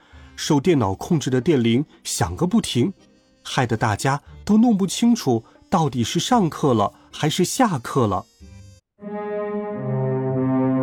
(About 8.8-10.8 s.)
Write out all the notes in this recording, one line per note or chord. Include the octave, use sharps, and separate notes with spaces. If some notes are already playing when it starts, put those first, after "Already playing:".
G#3
C3
C3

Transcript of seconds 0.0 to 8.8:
受电脑控制的电铃响个不停，害得大家都弄不清楚到底是上课了还是下课了。